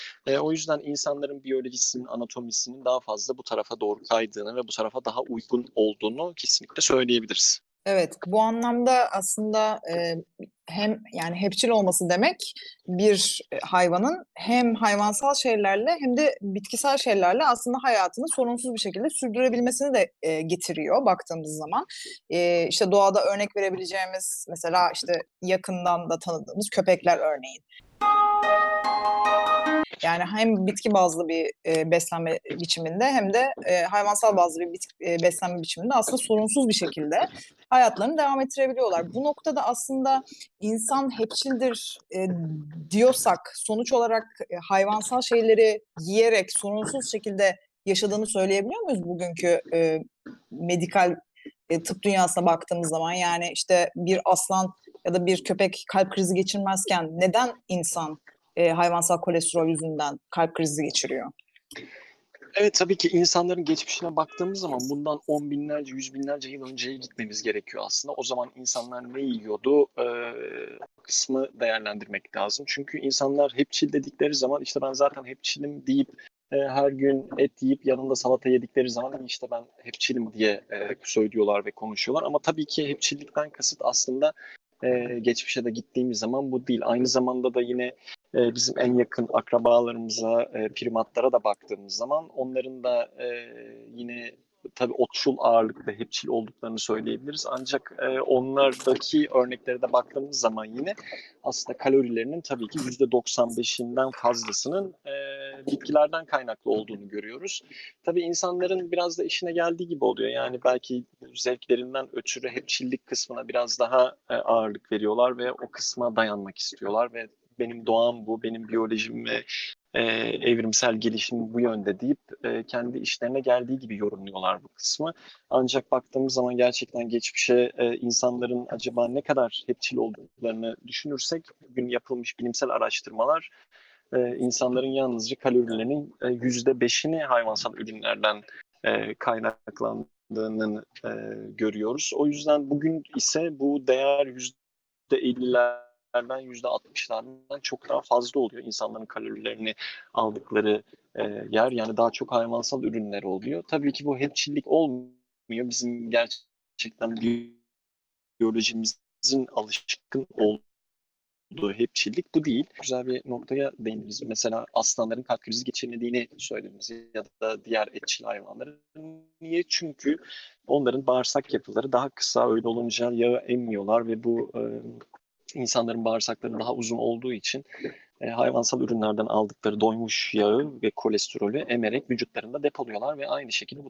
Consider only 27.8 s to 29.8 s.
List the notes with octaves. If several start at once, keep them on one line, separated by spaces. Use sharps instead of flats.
G#4 D#6
D#5 D#6
G#4 C6
C6
D#5 A#5
D#6
D#4 C6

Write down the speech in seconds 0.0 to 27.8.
E, o yüzden insanların biyolojisinin, anatomisinin daha fazla bu tarafa doğru kaydığını ve bu tarafa daha uygun olduğunu kesinlikle söyleyebiliriz. Evet, bu anlamda aslında e, hem yani hepçil olması demek bir e, hayvanın hem hayvansal şeylerle hem de bitkisel şeylerle aslında hayatını sorunsuz bir şekilde sürdürebilmesini de e, getiriyor baktığımız zaman. E, işte doğada örnek verebileceğimiz mesela işte yakından da tanıdığımız köpekler örneğin.